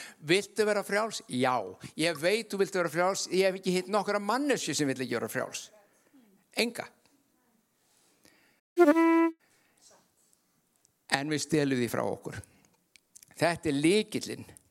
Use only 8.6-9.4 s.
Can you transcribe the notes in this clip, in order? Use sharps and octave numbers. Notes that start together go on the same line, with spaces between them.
F4
D4
E4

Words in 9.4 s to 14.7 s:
En við stelum því frá okkur. Þetta er líkillinn